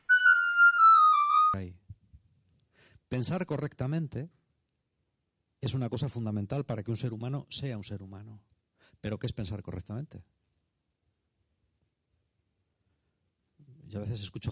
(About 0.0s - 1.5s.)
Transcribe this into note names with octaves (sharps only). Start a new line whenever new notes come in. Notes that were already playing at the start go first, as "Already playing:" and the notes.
F#6
F6
E6
D#6
D6
D#6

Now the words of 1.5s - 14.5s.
ahí. Pensar correctamente es una cosa fundamental para que un ser humano sea un ser humano. Pero ¿qué es pensar correctamente? Yo a veces escucho